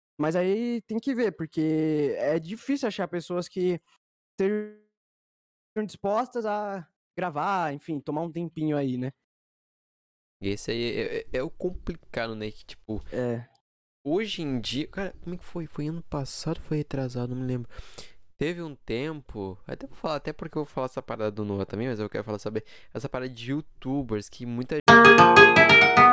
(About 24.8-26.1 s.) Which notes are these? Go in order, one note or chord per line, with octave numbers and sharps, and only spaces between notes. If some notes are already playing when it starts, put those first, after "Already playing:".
A#3
G#4
F3
G#4
E4
A#4
F#5
B3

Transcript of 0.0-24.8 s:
Mas aí tem que ver, porque é difícil achar pessoas que estejam dispostas a gravar, enfim, tomar um tempinho aí, né? Esse aí é, é- é o complicado, né? Que, tipo, É. hoje em dia. Cara, como é que foi? Foi ano passado foi retrasado? Não me lembro. Teve um tempo. Até vou falar, até porque eu vou falar essa parada do Noah também, mas eu quero falar sobre essa parada de youtubers. Que muita